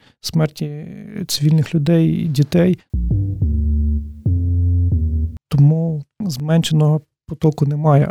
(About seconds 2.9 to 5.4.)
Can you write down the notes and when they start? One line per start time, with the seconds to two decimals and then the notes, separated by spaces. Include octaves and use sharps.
2.94 A#1
3.11 G2
3.42 D2
4.26 F2
4.92 D#2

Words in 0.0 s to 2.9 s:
смерті цивільних людей і дітей.